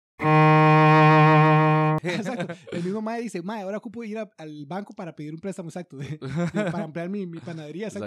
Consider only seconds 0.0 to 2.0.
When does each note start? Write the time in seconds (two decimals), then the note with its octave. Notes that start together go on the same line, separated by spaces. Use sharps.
0.23 D#3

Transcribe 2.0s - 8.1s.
Exacto. El mismo mae dice, mae, ahora ocupo ir a- al banco para pedir un préstamo exacto, de- de- para ampliar mi, mi panadería, exacto.